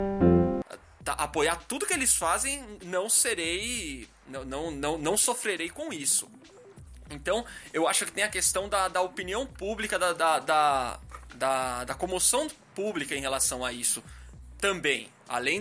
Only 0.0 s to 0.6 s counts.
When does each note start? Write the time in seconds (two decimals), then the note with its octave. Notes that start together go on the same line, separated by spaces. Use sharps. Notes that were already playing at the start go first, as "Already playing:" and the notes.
Already playing: G3
0.21 F2 C4 F4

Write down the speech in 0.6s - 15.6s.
apoiar tudo que eles fazem, não serei. Não, não, não, não sofrerei com isso. Então, eu acho que tem a questão da, da opinião pública, da, da, da, da, da comoção pública em relação a isso também. Além